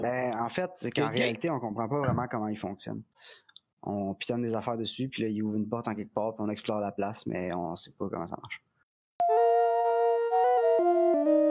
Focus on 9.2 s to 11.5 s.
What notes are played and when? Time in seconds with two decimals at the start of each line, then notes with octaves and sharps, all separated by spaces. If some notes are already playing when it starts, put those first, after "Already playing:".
Already playing: F5
9.28 A4
9.37 A#4
9.84 A#4
10.31 A#4 F#5
10.44 B4
10.57 A#4
10.62 E5
10.79 F4
10.84 F5
10.94 E5
11.14 D4
11.25 D#4 D5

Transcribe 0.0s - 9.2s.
Ben, en fait, c'est qu'en Le réalité, on comprend pas vraiment comment il fonctionne. On pitonne des affaires dessus, puis là, il ouvre une porte en quelque part, puis on explore la place, mais on sait pas comment ça marche.